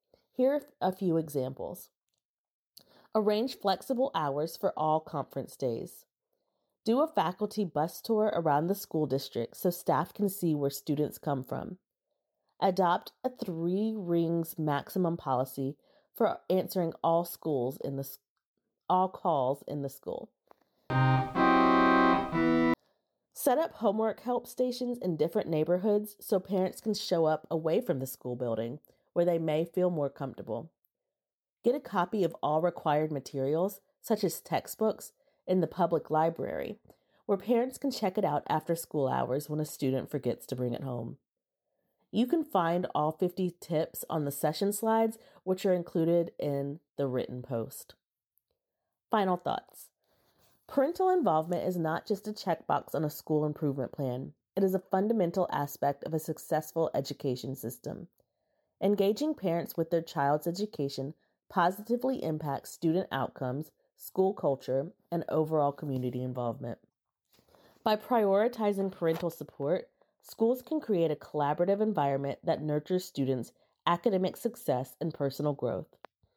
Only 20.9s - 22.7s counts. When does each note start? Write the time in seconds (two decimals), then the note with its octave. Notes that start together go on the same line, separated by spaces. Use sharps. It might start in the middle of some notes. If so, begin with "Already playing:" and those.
Already playing: C3 D#4 G4
21.35 F#3 C4 E4 G4 D#5
22.32 E3 B3 E4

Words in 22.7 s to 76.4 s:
Set up homework help stations in different neighborhoods so parents can show up away from the school building where they may feel more comfortable. Get a copy of all required materials, such as textbooks, in the public library, where parents can check it out after school hours when a student forgets to bring it home. You can find all 50 tips on the session slides, which are included in the written post. Final thoughts Parental involvement is not just a checkbox on a school improvement plan, it is a fundamental aspect of a successful education system. Engaging parents with their child's education positively impacts student outcomes, school culture, and overall community involvement. By prioritizing parental support, schools can create a collaborative environment that nurtures students' academic success and personal growth.